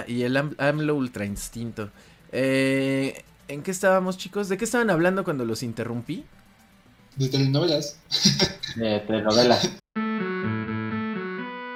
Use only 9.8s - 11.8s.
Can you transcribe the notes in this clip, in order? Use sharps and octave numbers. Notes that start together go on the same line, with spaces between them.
A3
F#3
A2
A2
A3
F#3
B3